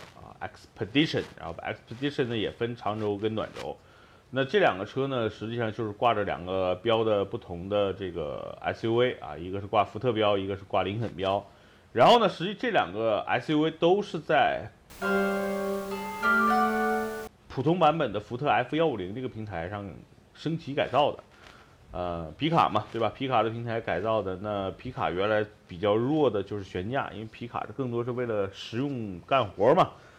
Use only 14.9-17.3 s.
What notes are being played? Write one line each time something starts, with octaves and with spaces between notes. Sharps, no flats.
G3 C5 C#5 F5
G#4 A5
A3 G4 D5 F6
D5 F#5